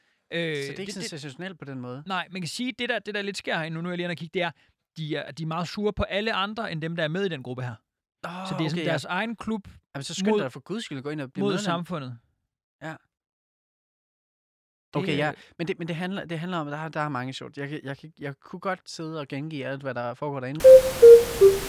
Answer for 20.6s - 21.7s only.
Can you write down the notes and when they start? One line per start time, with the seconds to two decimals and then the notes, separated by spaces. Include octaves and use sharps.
20.64 C5
21.02 A#4
21.41 G4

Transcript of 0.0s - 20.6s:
Øh, Så det er ikke det, sensationelt på den måde. Nej, man kan sige, det der, det der lidt sker herinde, nu, nu er jeg lige inde og kigge, det er, de er, de er meget sure på alle andre, end dem, der er med i den gruppe her. Oh, Så det er sådan deres egen klub Jamen, så skynd mod- dig for guds skyld at gå ind og blive mod medlem. samfundet. Ja. Det, Okay, ja. Men det, men det, handler, det handler om, at der, er- der er mange sjovt. Jeg, jeg, jeg, jeg kunne godt sidde og gengive alt, hvad der foregår derinde.